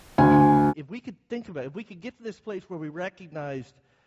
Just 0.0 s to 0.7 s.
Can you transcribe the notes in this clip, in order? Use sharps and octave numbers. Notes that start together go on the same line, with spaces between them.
D2 G#5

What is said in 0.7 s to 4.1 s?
if we could think about it, if we could get to this place where we recognized